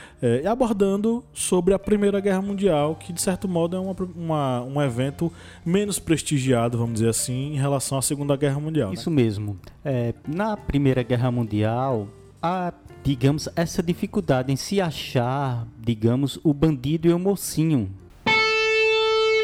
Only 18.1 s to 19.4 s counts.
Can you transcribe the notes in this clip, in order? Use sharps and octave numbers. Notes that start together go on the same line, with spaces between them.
A4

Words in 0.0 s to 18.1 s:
é, abordando sobre a Primeira Guerra Mundial, que de certo modo é uma, uma, um evento menos prestigiado, vamos dizer assim, em relação à Segunda Guerra Mundial. Isso né? mesmo. É, na Primeira Guerra Mundial, a, digamos, essa dificuldade em se achar, digamos, o bandido e o mocinho